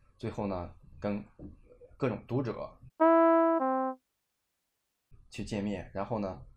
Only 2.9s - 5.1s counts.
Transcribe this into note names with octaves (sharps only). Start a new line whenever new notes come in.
E4
C4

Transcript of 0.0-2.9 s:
最后呢，跟各种读者